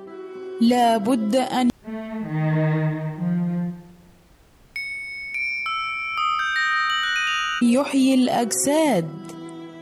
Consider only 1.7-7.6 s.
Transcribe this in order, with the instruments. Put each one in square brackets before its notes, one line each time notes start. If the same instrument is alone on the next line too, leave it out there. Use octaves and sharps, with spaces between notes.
[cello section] A3
D#3
F3
[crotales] C#7
D7
E6
D#6
G6
A#6
F#7
F#6
D#7
F7